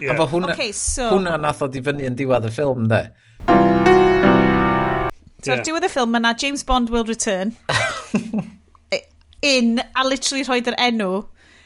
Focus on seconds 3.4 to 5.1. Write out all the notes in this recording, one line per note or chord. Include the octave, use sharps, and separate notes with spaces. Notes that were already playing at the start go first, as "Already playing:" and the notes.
C3 E3 G3 F4
F#4
C3 E3 G3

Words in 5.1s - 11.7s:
So, yeah. diwedd y ffilm, yna James Bond will return. in, a literally rhoi'r enw